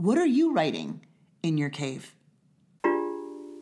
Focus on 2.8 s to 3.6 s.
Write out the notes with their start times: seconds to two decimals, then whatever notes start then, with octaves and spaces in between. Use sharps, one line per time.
2.84 D4 F4 G4 G#4 D5 A#5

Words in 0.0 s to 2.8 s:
What are you writing? in your cave.